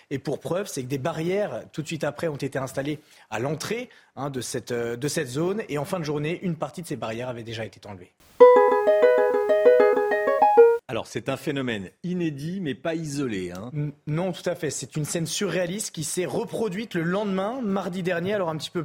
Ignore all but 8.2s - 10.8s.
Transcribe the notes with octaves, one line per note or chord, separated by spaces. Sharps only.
B4
G#4
G#4
D#5
B4
G#4
G#4
D#5
B4
G#4
G#4
D#5
C#5
G#5
A#4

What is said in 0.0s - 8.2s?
Et pour preuve, c'est que des barrières, tout de suite après, ont été installées à l'entrée hein, de, cette, de cette zone. Et en fin de journée, une partie de ces barrières avait déjà été enlevée.